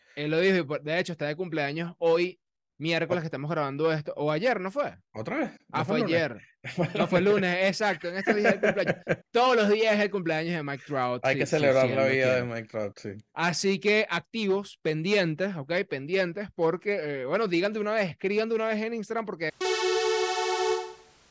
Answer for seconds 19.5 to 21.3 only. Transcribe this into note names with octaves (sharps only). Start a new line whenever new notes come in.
F#4 A4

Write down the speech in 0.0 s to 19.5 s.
Él lo dijo, y de hecho está de cumpleaños hoy, miércoles que estamos grabando esto, o ayer, ¿no fue? ¿Otra vez? Ah, ¿No fue lunes? ayer. No, fue el lunes, exacto. En este día es el cumpleaños. Todos los días es el cumpleaños de Mike Trout. Hay sí, que celebrar sí, la vida de. Mike Trout, sí. Así que activos, pendientes, ¿ok? Pendientes, porque, eh, bueno, digan de una vez, escriban de una vez en Instagram, porque